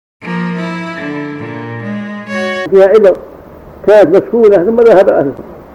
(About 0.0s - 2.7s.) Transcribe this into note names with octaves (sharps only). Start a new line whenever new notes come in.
F3 A#3
E4
D3
A#2
G#3
F#4 C#5